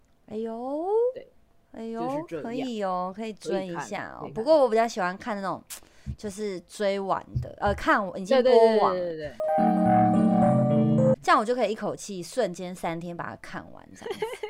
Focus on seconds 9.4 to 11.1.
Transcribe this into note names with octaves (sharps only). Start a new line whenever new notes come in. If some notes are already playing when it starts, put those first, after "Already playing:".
Already playing: D#5
G5
F#3 A3 D#4 F#5
G5
D#5
A#2 F#5
F#3 A3 D#4 D5
C3 D5
D#3 A3
C3 C5